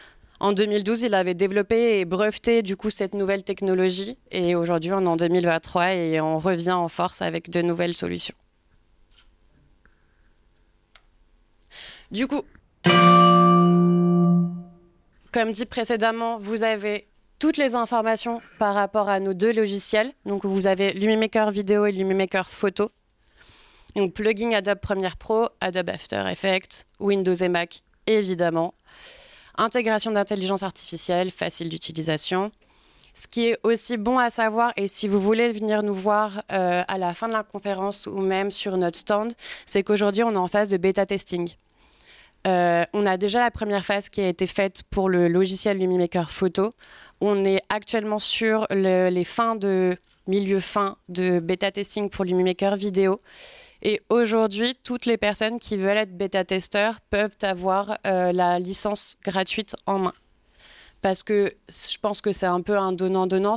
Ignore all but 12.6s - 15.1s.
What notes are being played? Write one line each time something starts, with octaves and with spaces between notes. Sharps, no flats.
F3 D5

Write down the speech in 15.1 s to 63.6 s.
comme dit précédemment, vous avez toutes les informations par rapport à nos deux logiciels. Donc vous avez LumiMaker Vidéo et LumiMaker Photo. Donc plugin Adobe Premiere Pro, Adobe After Effects, Windows et Mac évidemment. Intégration d'intelligence artificielle, facile d'utilisation. Ce qui est aussi bon à savoir, et si vous voulez venir nous voir euh, à la fin de la conférence ou même sur notre stand, c'est qu'aujourd'hui, on est en phase de bêta testing. Euh, on a déjà la première phase qui a été faite pour le logiciel LumiMaker Photo. On est actuellement sur les fins de milieu fin de bêta testing pour LumiMaker Vidéo. Et aujourd'hui, toutes les personnes qui veulent être bêta testeurs peuvent avoir euh, la licence gratuite en main parce que je pense que c'est un peu un donnant-donnant.